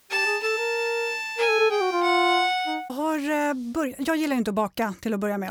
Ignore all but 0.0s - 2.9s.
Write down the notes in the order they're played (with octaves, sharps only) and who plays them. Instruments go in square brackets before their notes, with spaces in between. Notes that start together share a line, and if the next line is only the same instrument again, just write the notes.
[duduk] G4 [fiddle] A5
[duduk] G#4
[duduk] A4 [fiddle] A5
[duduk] A#4
[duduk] A#4 [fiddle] G#5
[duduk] A4
A4
[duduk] G#4 [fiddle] G5
[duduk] F#4
F4
[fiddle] F#5
[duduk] D#4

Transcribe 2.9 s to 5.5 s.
har, eh, börj- jag gillar inte att baka till att börja med.